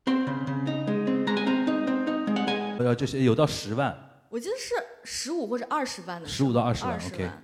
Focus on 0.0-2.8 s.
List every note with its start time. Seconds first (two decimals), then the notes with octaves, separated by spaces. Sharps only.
0.07 C4 C6
0.27 C#3
0.47 C#3
0.67 D#4
0.87 G#3
1.07 C4
1.27 G#3 A#5
1.37 G#5
1.47 C4 A#5
1.67 D#4
1.87 C4
2.07 D#4
2.27 G#3
2.36 F#5
2.47 G#3 G#5